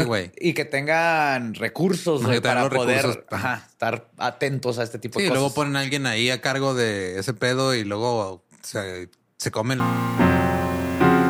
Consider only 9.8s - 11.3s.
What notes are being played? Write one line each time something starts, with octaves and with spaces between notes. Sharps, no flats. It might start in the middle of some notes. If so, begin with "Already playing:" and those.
Already playing: A#2 F3 C4
F2 C3 F#3 C4
C#3 F3 C4 F#4